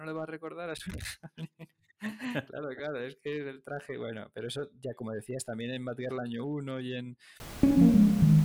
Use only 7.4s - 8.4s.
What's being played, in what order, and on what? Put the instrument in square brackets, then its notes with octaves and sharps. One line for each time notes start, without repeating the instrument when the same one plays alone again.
[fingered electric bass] C#4
F3 A#3
G#3
D#3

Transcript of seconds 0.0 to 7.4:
No le va a recordar a su... claro, claro, es que el traje, bueno, pero eso ya como decías, también en Batgirl año 1 y en